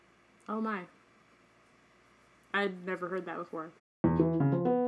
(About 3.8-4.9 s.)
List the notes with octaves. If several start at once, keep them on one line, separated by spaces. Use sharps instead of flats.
E2
E3
C#3
F3
B3